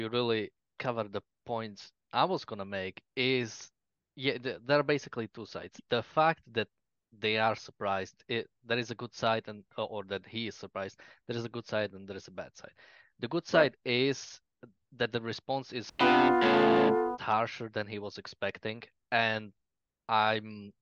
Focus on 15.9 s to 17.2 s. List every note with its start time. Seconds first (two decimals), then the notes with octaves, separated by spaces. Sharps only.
16.00 C3 B3 D4 F4
16.42 A2 C#3 A4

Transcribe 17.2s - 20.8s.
harsher than he was expecting, and I'm